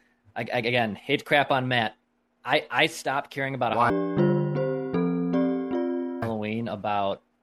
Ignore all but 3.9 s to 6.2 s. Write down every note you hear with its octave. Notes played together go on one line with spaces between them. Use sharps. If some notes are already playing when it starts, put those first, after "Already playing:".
Already playing: F3 D4 G4 D5
D3 G3 F4 C5
C4 G4 C5
F3 C4 A4
C4 G4 D5
C4 F4 D5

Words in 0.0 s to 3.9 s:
I, I, again, hate crap on Matt. I, I stopped caring about Why?